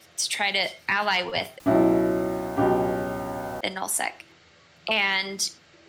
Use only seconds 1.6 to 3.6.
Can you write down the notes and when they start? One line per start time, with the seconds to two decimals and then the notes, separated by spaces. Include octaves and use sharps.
1.66 C#2 B2 F#3 E4
2.57 C#2 B2 F#3 G4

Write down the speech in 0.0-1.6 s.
to try to ally with